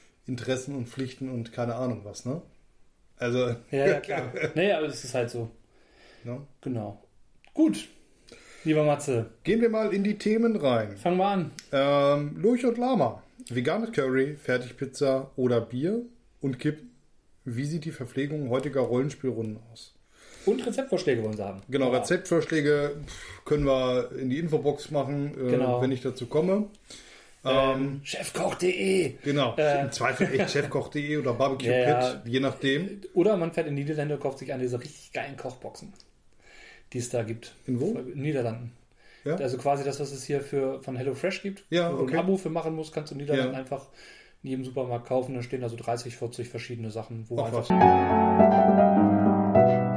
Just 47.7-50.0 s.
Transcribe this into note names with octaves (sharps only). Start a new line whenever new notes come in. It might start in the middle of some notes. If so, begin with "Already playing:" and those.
Already playing: F#3 A3 G5 A5
F#2 F#5 G#5
A3
G3 E5 F#5
G5
E5 F#5
G3
D#5 F5
G#2
G3
B2 E5 F#5